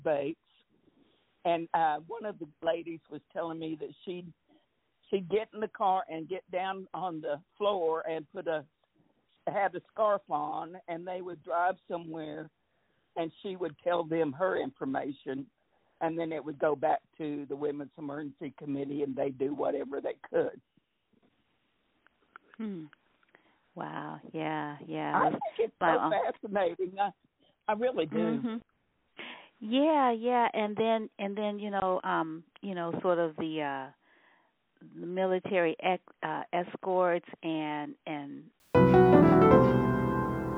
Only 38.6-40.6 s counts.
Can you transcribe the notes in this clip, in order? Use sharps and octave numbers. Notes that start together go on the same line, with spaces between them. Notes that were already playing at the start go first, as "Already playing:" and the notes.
C2 C3 F#3 B4
F#4
E1 E2 C3 F#3 D4
E4
F#4
A4
C2 B2 G3 C5